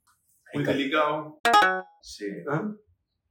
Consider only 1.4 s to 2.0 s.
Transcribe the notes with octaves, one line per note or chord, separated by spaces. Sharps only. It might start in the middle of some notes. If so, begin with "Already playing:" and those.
A#3
G#4
F#3